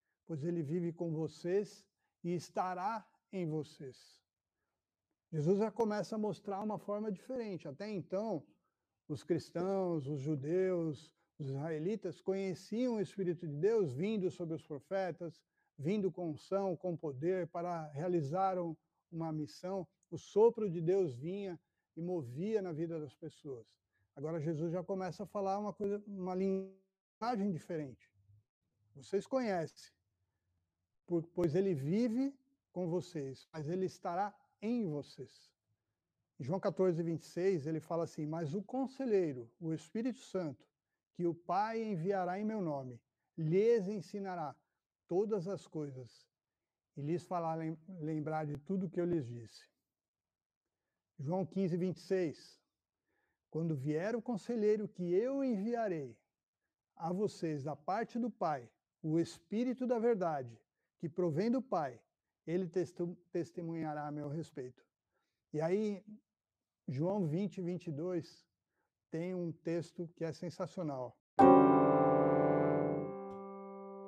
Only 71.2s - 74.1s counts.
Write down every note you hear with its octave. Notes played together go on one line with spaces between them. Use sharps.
F#2 D3 E3 G3 C#4 F#4 C5 G5